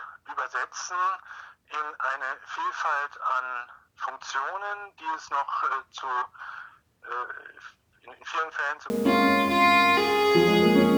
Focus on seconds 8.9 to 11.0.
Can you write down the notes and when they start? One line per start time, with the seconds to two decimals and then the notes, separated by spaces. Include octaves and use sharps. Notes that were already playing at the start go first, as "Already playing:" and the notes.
Already playing: G#3 A#3
9.05 C#4 F4
9.50 F4
9.97 G#4
10.35 F3
10.47 G#3
10.62 A#3
10.75 C#4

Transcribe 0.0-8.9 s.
übersetzen in eine Vielfalt an Funktionen, die es noch äh, zu, äh, in, vielen Fällen zu